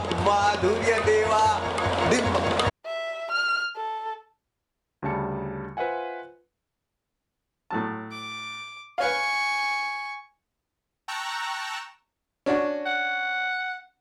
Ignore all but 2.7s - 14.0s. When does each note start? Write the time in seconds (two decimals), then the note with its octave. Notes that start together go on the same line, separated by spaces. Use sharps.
2.86 E5
3.32 F6
3.77 A4
5.02 D2 C#3 G3 A5 C#7
5.77 F4 B4 C5 E5 F#5 G#5
7.70 A2 F#3 A5
8.11 D6
8.98 B4 C#5 F5 G#5 C#6
11.08 G5 A5 A#5 C#6 E6 F#6
12.46 C#4 D4 F#4
12.86 F#5